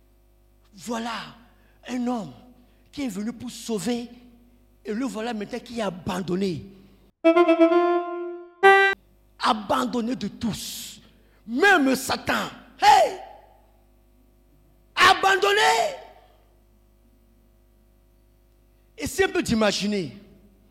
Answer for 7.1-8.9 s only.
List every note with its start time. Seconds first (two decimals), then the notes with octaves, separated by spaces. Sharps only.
7.25 E4
7.36 F4
7.48 E4
7.60 E4
7.70 F4
8.63 G4